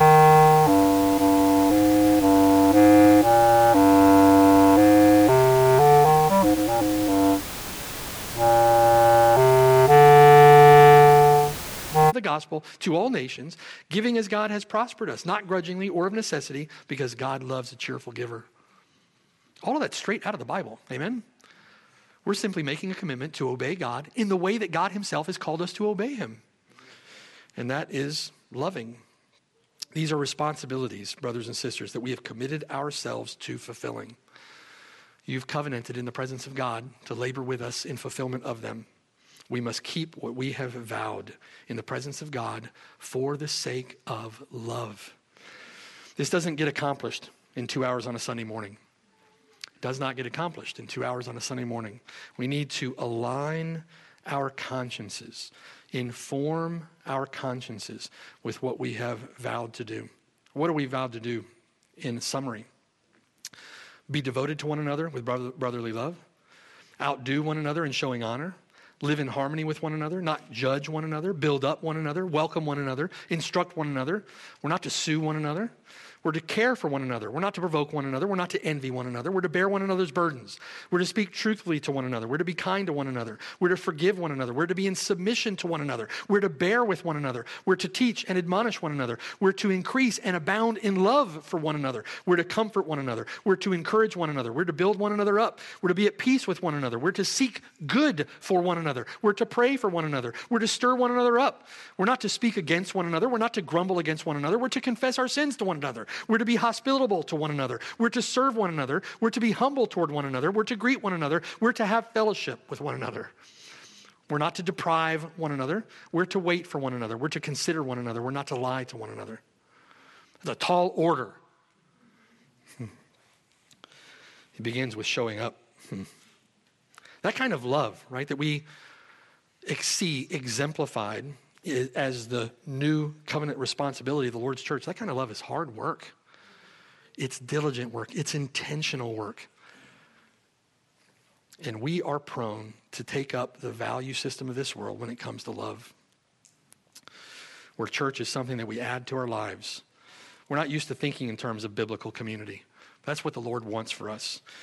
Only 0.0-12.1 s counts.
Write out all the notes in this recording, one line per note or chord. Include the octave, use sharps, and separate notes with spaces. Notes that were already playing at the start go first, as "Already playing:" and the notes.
Already playing: D#3
G2
G2
G#2
G2
G#2
A#2
G2
G#2
C3
D3
D#3
G3
G#2
G#2
A#2
G#2
G2
A#2
C3
D3
D#3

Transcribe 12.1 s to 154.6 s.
the gospel to all nations, giving as God has prospered us, not grudgingly or of necessity, because God loves a cheerful giver. All of that's straight out of the Bible. Amen? We're simply making a commitment to obey God in the way that God Himself has called us to obey Him. And that is loving. These are responsibilities, brothers and sisters, that we have committed ourselves to fulfilling. You've covenanted in the presence of God to labor with us in fulfillment of them. We must keep what we have vowed in the presence of God for the sake of love. This doesn't get accomplished in two hours on a Sunday morning. It does not get accomplished in two hours on a Sunday morning. We need to align our consciences inform our consciences with what we have vowed to do. What are we vowed to do in summary? Be devoted to one another with brotherly love, outdo one another in showing honor, live in harmony with one another, not judge one another, build up one another, welcome one another, instruct one another. We're not to sue one another. We're to care for one another. We're not to provoke one another. We're not to envy one another. We're to bear one another's burdens. We're to speak truthfully to one another. We're to be kind to one another. We're to forgive one another. We're to be in submission to one another. We're to bear with one another. We're to teach and admonish one another. We're to increase and abound in love for one another. We're to comfort one another. We're to encourage one another. We're to build one another up. We're to be at peace with one another. We're to seek good for one another. We're to pray for one another. We're to stir one another up. We're not to speak against one another. We're not to grumble against one another. We're to confess our sins to one another. We're to be hospitable to one another. We're to serve one another. We're to be humble toward one another. We're to greet one another. We're to have fellowship with one another. We're not to deprive one another. We're to wait for one another. We're to consider one another. We're not to lie to one another. It's a tall order. Hmm. It begins with showing up. Hmm. That kind of love, right, that we see exemplified as the new covenant responsibility of the Lord's church, that kind of love is hard work. It's diligent work, it's intentional work. And we are prone to take up the value system of this world when it comes to love. Where church is something that we add to our lives. We're not used to thinking in terms of biblical community. That's what the Lord wants for us.